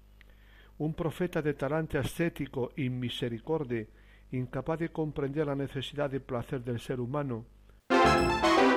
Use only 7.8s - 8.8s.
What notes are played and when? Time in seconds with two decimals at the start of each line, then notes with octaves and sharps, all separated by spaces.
7.90 C4 F4 G4 A4 C5
8.04 D2 A3 F4 G#5 C6 E6
8.18 A#1 E7
8.30 A5
8.43 E4 F#4 D#5 C6 C#6
8.57 C4 C#4 G4 B4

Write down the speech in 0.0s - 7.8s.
Un profeta de talante ascético y misericordia, incapaz de comprender la necesidad de placer del ser humano,